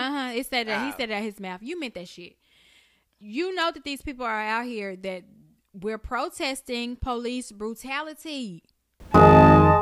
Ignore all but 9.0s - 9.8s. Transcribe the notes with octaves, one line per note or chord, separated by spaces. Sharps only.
G#1 F2 D#3 G#3 D#5 A5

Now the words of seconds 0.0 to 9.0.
Uh huh. It said that he Oh. said it out his mouth. You meant that shit. You know that these people are out here that we're protesting police brutality